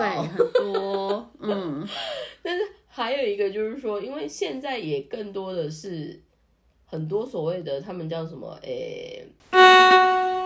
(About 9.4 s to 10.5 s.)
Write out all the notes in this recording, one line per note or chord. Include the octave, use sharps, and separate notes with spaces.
F#4